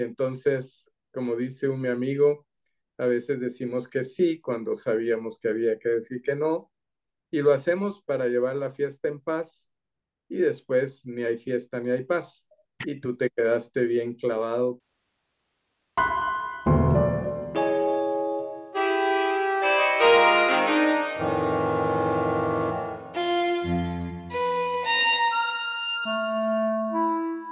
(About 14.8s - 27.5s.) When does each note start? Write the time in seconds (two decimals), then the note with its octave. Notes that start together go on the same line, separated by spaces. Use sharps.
15.97 B5 C6 F#6
16.66 E1 D2 B2 C6
16.94 F#3 D5
17.55 E4 G#4 C#5 D#5 G#5
18.74 E4 G4 G#4
19.62 E4 C5 D5
19.78 D#5 C#6
20.00 G#3 F4 G4 A#4 D#5 D#6
20.48 D#3 G#3 C4
20.67 D4 D#4
21.17 F2 A2 D#3 E3
23.13 F4
23.65 F2
24.31 B4
24.85 A#5
25.32 F6
26.05 A3
26.91 E4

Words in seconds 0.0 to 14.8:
Y entonces, como dice un mi amigo, a veces decimos que sí cuando sabíamos que había que decir que no y lo hacemos para llevar la fiesta en paz y después ni hay fiesta ni hay paz. Y tú te quedaste bien clavado